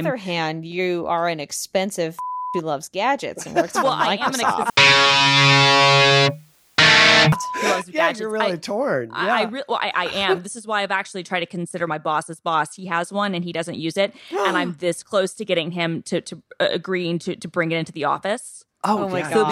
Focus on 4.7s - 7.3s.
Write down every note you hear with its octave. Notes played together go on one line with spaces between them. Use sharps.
C#3
D#3 A3